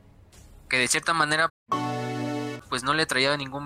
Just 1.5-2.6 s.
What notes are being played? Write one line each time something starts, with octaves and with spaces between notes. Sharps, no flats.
B2 D4 F#4 A4 F#5 C#6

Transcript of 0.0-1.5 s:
que de cierta manera